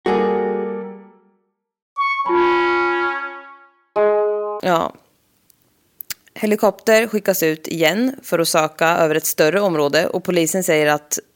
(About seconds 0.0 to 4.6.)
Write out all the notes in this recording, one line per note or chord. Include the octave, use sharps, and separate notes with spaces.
G3 A#3 F#4 G#4 A4
C#6
C#4 F4 A5 B5
G#3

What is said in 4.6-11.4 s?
Ja. Helikopter skickas ut igen för att söka över ett större område och polisen säger att